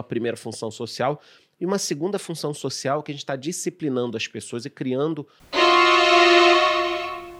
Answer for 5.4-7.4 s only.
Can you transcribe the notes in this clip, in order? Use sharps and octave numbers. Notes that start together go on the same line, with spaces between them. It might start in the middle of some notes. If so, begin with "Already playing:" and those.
F4 F#4 D#5 C#6 E6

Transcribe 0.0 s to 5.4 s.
primeira função social. E uma segunda função social que a gente está disciplinando as pessoas e criando